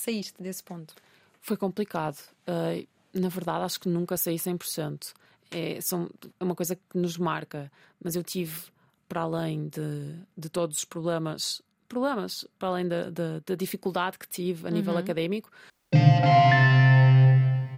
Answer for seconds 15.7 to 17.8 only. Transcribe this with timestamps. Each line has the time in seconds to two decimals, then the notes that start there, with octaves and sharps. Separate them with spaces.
15.93 B2 D3 D#3 C5 F5
16.23 C3 F5 C6
16.52 A6